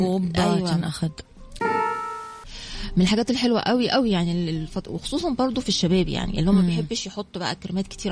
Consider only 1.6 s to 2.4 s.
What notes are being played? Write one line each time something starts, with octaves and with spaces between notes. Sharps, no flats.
A4 A#4